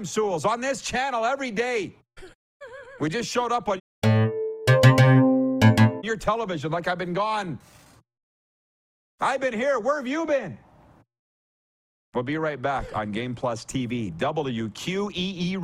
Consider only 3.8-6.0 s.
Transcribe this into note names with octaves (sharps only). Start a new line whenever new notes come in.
A2
C3
C3
C3
A2
A2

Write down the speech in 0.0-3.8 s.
Sewells, on this channel every day. We just showed up on